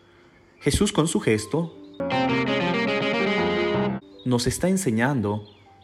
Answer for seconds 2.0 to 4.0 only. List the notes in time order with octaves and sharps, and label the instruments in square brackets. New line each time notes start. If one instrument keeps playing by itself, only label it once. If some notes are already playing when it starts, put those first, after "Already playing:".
Already playing: [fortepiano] F2 C#4
[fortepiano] C3 [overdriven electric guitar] C4
[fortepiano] C3 [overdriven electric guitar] A#3
[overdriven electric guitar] G#3 [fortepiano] C#4
[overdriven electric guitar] F3
[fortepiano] G3
[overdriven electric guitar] A#3
[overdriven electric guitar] G#3 [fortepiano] C#4
[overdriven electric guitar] G#3 [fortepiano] C#4
[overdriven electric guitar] A#3
[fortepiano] G3
[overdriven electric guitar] G#3
[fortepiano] F2
F3
C2